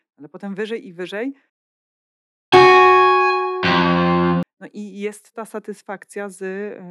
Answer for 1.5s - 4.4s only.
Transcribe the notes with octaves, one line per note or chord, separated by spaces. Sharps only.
F#4 G#5
F2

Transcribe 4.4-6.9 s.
no i jest ta satysfakcja z